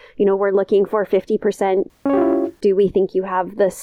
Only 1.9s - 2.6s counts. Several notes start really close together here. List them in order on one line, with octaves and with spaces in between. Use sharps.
C#4 C#5 G4 F4 E4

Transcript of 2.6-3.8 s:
Do we think you have the,